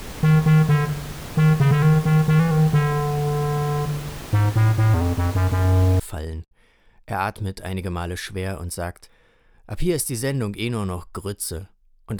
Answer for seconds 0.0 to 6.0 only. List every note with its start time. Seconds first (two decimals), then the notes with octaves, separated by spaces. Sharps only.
0.23 D#3
0.46 D#3
0.69 D3
1.37 D#3
1.60 C#3
1.71 D3
1.82 D#3
2.05 D#3
2.28 D#3
2.39 E3
2.51 D#3
2.73 D3
4.33 G#2
4.56 A2
4.78 A2
4.94 E2
5.01 F2
5.18 F2
5.35 F#2
5.52 F#2